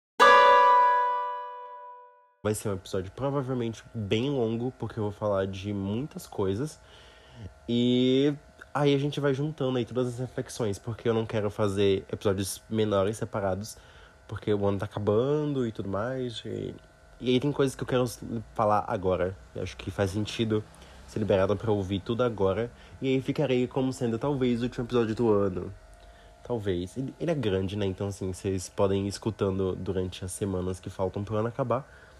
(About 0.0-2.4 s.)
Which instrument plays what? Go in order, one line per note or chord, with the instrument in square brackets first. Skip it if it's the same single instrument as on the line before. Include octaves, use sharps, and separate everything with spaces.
[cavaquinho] B4 C#5 D5 D6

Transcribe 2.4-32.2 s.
vai ser um episódio provavelmente bem longo, porque eu vou falar de muitas coisas. E Aí a gente vai juntando aí todas as reflexões, porque eu não quero fazer episódios menores, separados, porque o ano tá acabando e tudo mais. E, e aí tem coisas que eu quero falar agora. Eu acho que faz sentido ser liberado para ouvir tudo agora. E aí ficarei como sendo talvez o último episódio do ano. Talvez. Ele, é grande, né? Então, assim, vocês podem ir escutando durante as semanas que faltam pro ano acabar.